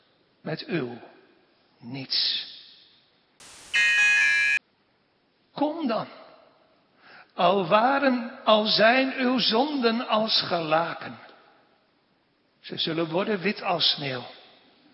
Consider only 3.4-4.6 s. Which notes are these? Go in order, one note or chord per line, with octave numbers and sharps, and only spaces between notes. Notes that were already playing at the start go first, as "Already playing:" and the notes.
G#6 A#6 C7 D#7 E7 F#7
G#6 D#7
A6 D7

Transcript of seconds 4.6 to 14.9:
Kom dan. Al waren, al zijn uw zonden als gelaken. Ze zullen worden wit als sneeuw.